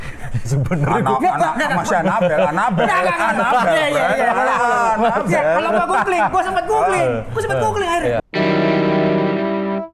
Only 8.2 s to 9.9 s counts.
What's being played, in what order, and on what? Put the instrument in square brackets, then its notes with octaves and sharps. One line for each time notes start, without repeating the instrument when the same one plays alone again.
[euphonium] D#3 [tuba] F#3 [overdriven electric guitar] G3 C#4 [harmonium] E4